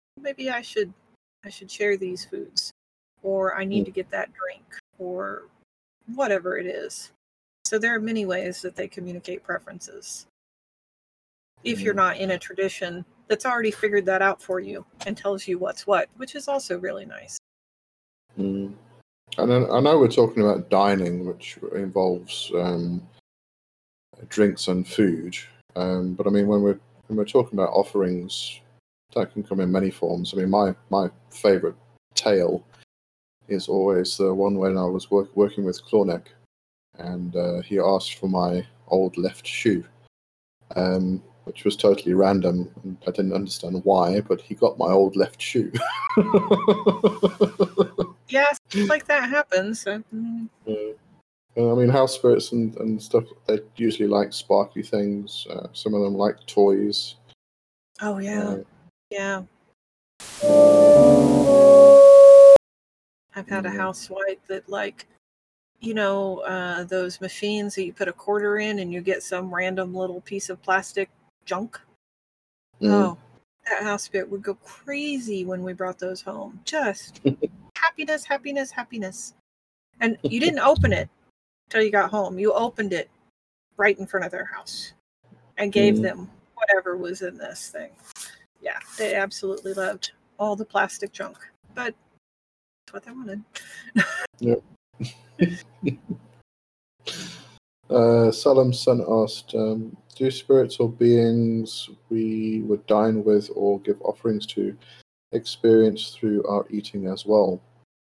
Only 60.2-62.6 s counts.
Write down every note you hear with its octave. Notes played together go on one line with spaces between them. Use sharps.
A2 F3 G#3 D4 D5
D2 C#3 F#3 B3 D4
B2 G#3 C#4 C#5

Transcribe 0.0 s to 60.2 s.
maybe I should, I should share these foods, or I need to get that drink, or whatever it is. So there are many ways that they communicate preferences. If you're Mm. not in a tradition that's already figured that out for you and tells you what's what, which is also really nice. mm. And then I know we're talking about dining, which involves um, drinks and food. Um, but I mean, when we're when we're talking about offerings, that can come in many forms. I mean, my my favourite tale is always the one when I was work, working with Klornek, and uh, he asked for my old left shoe, um, which was totally random, and I didn't understand why. But he got my old left shoe. Yeah, stuff like that happens. So, mm, Uh, I mean, house spirits and, and stuff, they usually like sparkly things. Uh, some of them like toys. oh yeah, Uh, yeah.